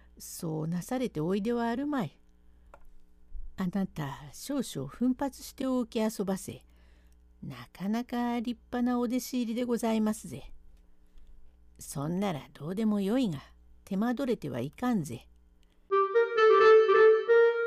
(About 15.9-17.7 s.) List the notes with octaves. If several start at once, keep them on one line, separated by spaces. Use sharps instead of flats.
G4
A#4
A4
G4
A4
G4
A4
A#4